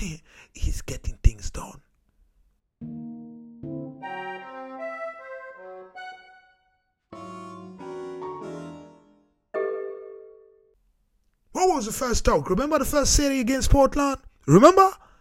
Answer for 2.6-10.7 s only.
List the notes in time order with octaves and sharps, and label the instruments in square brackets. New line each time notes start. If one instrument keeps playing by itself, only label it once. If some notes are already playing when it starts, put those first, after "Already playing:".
[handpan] D#3 A#3
D3 C4 E4
[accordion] F#3 G5 A#5
C4
E5
C5
F#3
F#5 F#6
[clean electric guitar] G#2 E4 C#5 [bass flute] F#3 [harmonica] F4 C#6
[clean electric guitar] E2 C#4 G5 [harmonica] D4 A#4 B4 [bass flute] F#4
[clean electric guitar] D3 [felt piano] A#5 C#6
[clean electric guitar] E2 E3 [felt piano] G#3 D4 [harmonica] F4 A#4 E5
[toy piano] G4 A4 B4 D#5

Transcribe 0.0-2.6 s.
he's getting things done.